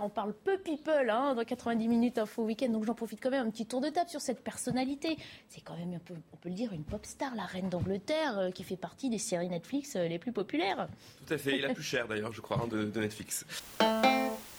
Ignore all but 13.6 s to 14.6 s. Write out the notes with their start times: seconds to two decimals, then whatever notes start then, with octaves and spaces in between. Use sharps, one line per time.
13.80 A3
14.03 C4